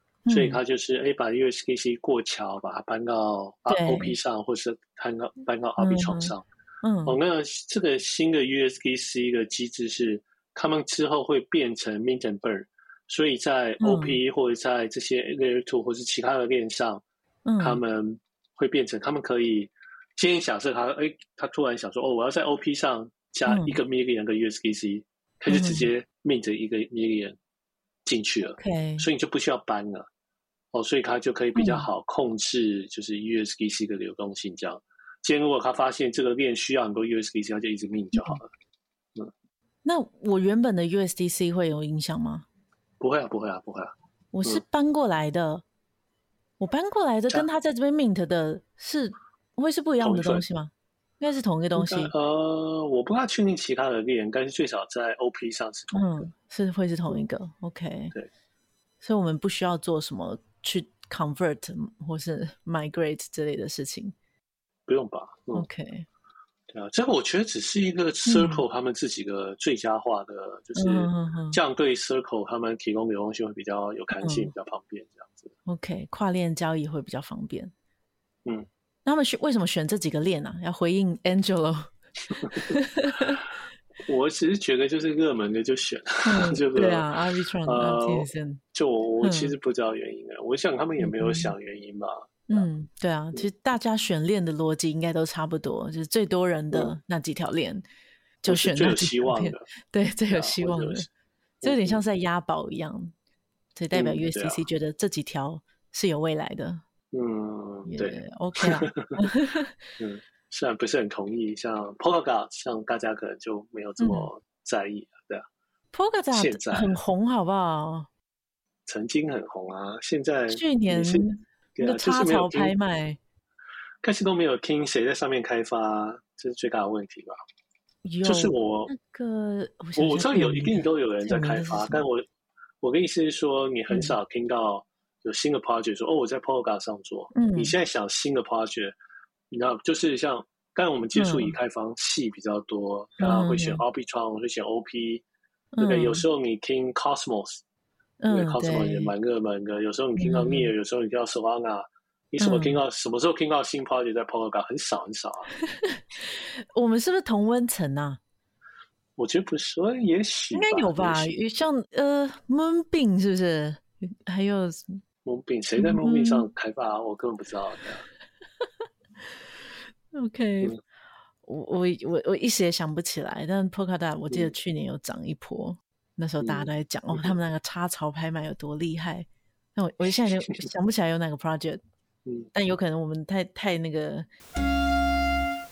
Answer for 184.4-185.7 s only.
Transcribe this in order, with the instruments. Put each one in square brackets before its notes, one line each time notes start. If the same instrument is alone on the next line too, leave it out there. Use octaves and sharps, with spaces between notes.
[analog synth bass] C2 [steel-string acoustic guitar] C#4 [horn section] F5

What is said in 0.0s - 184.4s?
所以它就是哎、嗯、把 USDC 过桥，把它搬到 OP 上，或是搬到搬到 Arbitrum 上。嗯 嗯，哦，那这个新的 USDC 的机制是，他们之后会变成 mint and burn，所以在 OP 或者在这些 Layer Two 或是其他的链上，嗯，他们会变成，他们可以，今天假设他，哎，他突然想说，哦，我要在 OP 上加一个 million 的 USDC，他就直接 mint 一个 million 进去了，OK，所以你就不需要搬了，哦，所以他就可以比较好控制，就是 USDC 的流动性这样。今天如果他发现这个链需要很多 USDC，他就一直 mint 就好了。嗯，嗯，那 我原本的 USDC 会有影响吗？不会啊，不会啊，不会啊。我是搬过来的，嗯、我搬过来的跟他在这边 mint 的是、啊、会是不一样的东西吗？应该是同一个东西。呃，我不太确定其他的链，但是最少在 OP 上是同一个，嗯、是会是同一个。嗯、OK，对，所以我们不需要做什么去 convert 或是 migrate 之类的事情。不用吧、嗯、？OK，对啊，这个我觉得只是一个 Circle 他们自己的最佳化的，嗯、就是 这样对 Circle 他们提供流动性会比较有弹性，嗯、比较方便这样子。OK，跨链交易会比较方便。嗯，那他们选为什么选这几个链呢、啊？要回应 Angelo。我其实觉得就是热门的就选，嗯、 这个对啊，Arbitrum 呃，就我我其实不知道原因啊，嗯、我想他们也没有想原因吧。嗯，对啊，其实大家选链的逻辑应该都差不多，就是最多人的那几条链就选那几条链，对，最有希望的，这有点像是在押宝一样，所以代表 USDC 觉得这几条是有未来的。嗯，对，OK 啊。嗯，虽然不是很同意，像 Polkadot，像大家可能就没有这么在意，对啊。Polkadot 现在很红，好不好？曾经很红啊，现在去年那个插槽拍卖，开始都没有听谁在上面开发，这是最大的问题吧？就是我那个，我我知道有一定都有人在开发，但我我的意思是说，你很少听到 有新的 project 说、嗯、哦，我在 Polkadot 上做。嗯，你现在想新的 project，你知道，就是像 刚才我们接触以太坊系比较多，然、嗯、后会选 Arbitrum，会选 OP，对不对？有时候你听 Cosmos。因为 Cosmos 也蛮热门的，有时候你听到 Mir，有时候你听到 Solana，你什么听到、嗯、什么时候听到新 project 在 Polkadot 很少很少啊。我们是不是同温层啊？我觉得不是，也许应该有吧。像呃 Moonbeam 是不是？还有 Moonbeam 谁在 Moonbeam 上开发？我根本不知道。OK，、嗯、我我我我一时也想不起来，但 Polkadot 我记得去年有涨一波。嗯那时候大家都在讲、嗯、哦，他们那个插槽拍卖有多厉害。那我我现在就想不起来有哪个 project，嗯，但有可能我们太太那个